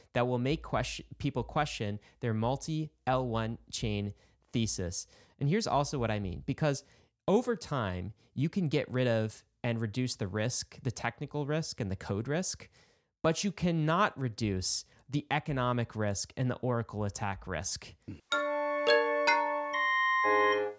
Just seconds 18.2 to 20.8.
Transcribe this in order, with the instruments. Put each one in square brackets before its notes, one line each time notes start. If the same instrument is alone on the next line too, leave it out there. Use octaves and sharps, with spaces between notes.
[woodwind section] D4 A5 C#6 [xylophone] F6
[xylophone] A#4 D5 G#6
A#5 F#6 C7
[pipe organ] C6 A#6
[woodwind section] G#2 D4 G#5